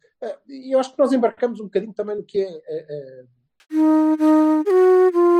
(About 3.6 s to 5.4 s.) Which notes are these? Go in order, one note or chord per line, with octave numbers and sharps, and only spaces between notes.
D#4
D#4
G#4
F#4
F4